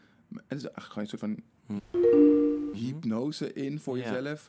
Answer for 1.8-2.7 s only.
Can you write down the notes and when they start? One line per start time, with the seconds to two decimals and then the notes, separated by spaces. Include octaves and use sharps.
1.94 F4
2.04 A#4
2.13 D4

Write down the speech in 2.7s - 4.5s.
hypnose in voor Ja, jezelf.